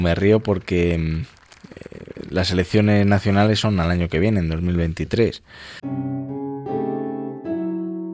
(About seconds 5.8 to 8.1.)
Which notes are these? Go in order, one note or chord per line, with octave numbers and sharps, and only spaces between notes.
G2 C3 C#4
C#3
C#3 A3 C4 D#4 G4
F#3 E4 E5